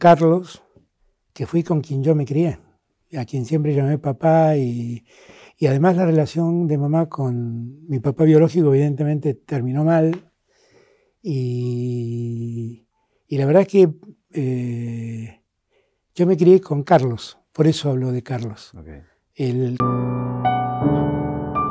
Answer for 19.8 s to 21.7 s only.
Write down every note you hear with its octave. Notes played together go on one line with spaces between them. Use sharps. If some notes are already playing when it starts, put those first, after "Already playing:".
Already playing: B1 B2 G3 B3 D6
F#5
E1 D2 D3 A3 D4
D6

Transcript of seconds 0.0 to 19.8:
Carlos, que fui con quien yo me crié, a quien siempre llamé papá y, y además la relación de mamá con mi papá biológico evidentemente terminó mal y, y la verdad es que eh, yo me crié con Carlos, por eso hablo de Carlos. El